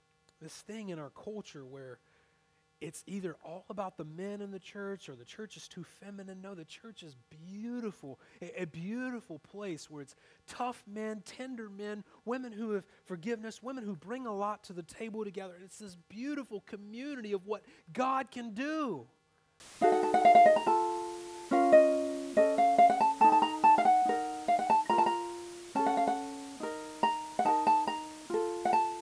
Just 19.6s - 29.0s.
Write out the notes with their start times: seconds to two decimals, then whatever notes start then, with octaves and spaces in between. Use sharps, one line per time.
19.81 D#4 F#4 A4 F5
19.92 F#5
20.03 A5
20.14 F#5
20.25 F5
20.35 F5
20.46 D#5
20.56 A#5
20.66 F4 A4 A5
21.51 C#4 F4 A#4 F5
21.72 D#5
22.37 C#4 A4 D#5
22.58 F5
22.78 F5
22.90 F#5
23.01 A5
23.21 A4 A5
23.24 D#4
23.32 A5
23.42 A#5
23.64 A5
23.78 F5
23.85 F#5
24.05 D#4 A#4
24.48 F5
24.59 F#5
24.70 A5
24.90 F4 A#4 A#5
24.98 A5
25.06 A#5
25.75 C#4 A4 A5
25.86 F#5
25.97 F5
26.07 F#5
26.60 D#4 A#4
27.03 A#5
27.39 F#5
27.45 D#4 A#4 A5
27.67 A5
27.87 A#5
28.30 F4 A4
28.65 F#5
28.73 A5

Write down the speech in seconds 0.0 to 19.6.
this thing in our culture where it's either all about the men in the church or the church is too feminine. No, the church is beautiful, a, a, beautiful place where it's tough men, tender men, women who have forgiveness, women who bring a lot to the table together. It's this beautiful community of what God can do.